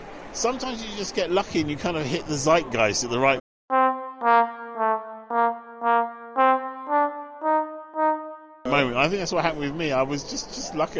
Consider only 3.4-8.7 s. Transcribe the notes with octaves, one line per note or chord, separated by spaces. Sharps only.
C4
A#3
A3
A#3
A#3
C4
D4
D#4
D#4